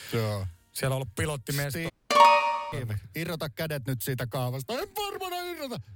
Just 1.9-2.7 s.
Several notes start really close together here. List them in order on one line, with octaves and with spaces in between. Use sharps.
D5 C#6 A#5 D#6